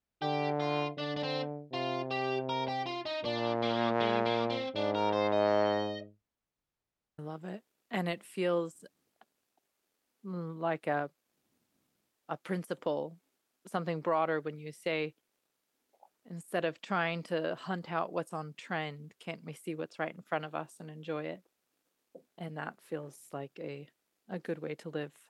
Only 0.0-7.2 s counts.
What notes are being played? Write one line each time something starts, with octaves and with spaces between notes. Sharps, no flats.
D3 G4
F4
D3 D4
D4
C4
C3 F4
G4
A#4
G4
F4
D#4
A#2 D4
A#3
G#3
A#3
C4
G#2 D4
A#4
C5
D#5